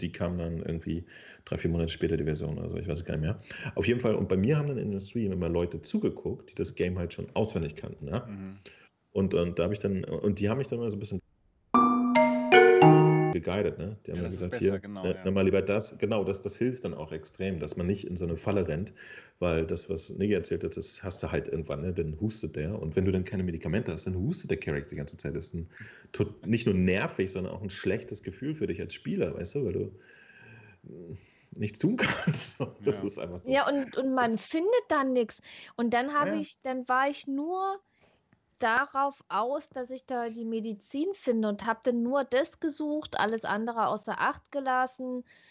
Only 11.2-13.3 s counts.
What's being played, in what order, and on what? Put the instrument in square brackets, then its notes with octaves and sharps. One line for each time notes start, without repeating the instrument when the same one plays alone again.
[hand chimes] B3 [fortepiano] D6
[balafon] D#5 A#5
[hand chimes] F#4 A6 C#7 [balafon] A4 A#4 F#5
[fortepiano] D#3 [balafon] G#5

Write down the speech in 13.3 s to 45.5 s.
geguidet, ne? Die haben ja, dann gesagt, besser, hier, genau, ne, ja. mal lieber das, genau, das, das hilft dann auch extrem, dass man nicht in so eine Falle rennt, weil das, was Niggi erzählt hat, das hast du halt irgendwann, ne? Dann hustet der. Und wenn du dann keine Medikamente hast, dann hustet der Charakter die ganze Zeit. Das ist ein, nicht nur nervig, sondern auch ein schlechtes Gefühl für dich als Spieler, weißt du, weil du nichts tun kannst. Das ja. ist einfach so. Ja, und, und man findet dann nichts. Und dann habe ja. ich, dann war ich nur darauf aus, dass ich da die Medizin finde und habe dann nur das gesucht, alles andere außer Acht gelassen.